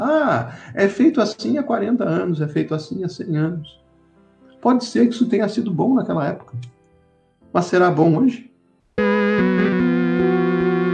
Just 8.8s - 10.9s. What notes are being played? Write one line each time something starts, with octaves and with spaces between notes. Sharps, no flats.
G#3 B4
F#3 B3
G#3
G3
F#3
F3 B3
F#4
F#4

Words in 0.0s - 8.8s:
Ah, é feito assim há 40 anos, é feito assim há 100 anos. Pode ser que isso tenha sido bom naquela época. Mas será bom hoje?